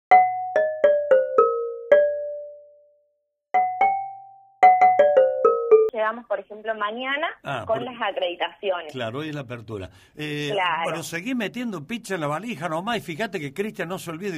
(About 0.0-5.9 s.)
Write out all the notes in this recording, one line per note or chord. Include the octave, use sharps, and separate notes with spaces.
F#5
D#5
D5
C5
A#4
D5
F#5
G5
F#5
F#5
D5
C5
A#4
A4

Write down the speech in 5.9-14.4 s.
llegamos, por ejemplo, mañana Ah, con por- las acreditaciones. Claro, hoy es la apertura. Eh, Claro. Bueno, seguí metiendo pizza en la valija nomás y fíjate que Cristian no se olvide